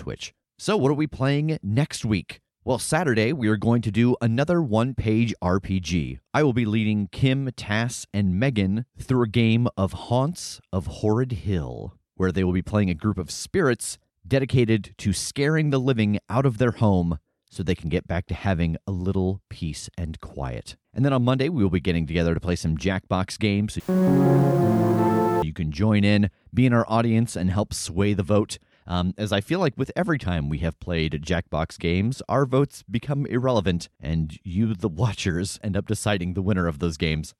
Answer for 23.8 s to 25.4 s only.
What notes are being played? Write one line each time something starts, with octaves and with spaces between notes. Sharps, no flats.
F#3
C#3
F3
F3
A2
F3
F3 A4
F3